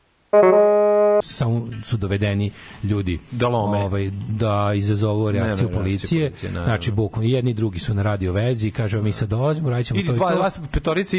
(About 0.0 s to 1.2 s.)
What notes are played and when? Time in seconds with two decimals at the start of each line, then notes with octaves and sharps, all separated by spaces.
0.33 G#3
0.43 F#3
0.52 G#3